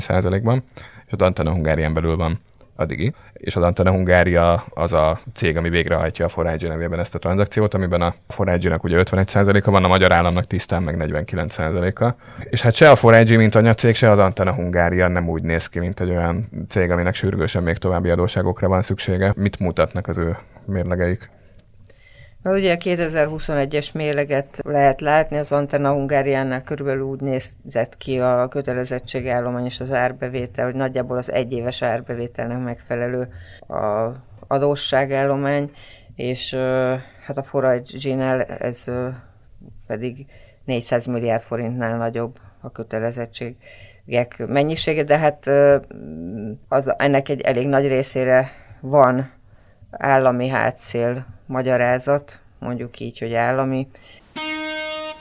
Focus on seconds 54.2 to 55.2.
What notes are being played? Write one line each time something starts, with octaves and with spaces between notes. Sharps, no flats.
D#4